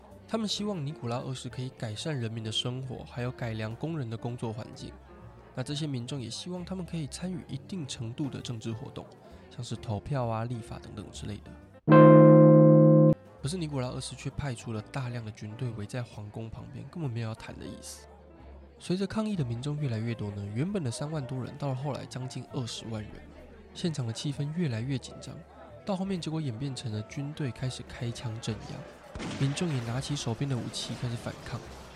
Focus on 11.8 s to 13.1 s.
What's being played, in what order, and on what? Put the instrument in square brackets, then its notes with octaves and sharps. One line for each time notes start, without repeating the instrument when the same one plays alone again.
[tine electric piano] D#3 A3 D#4 F4 C5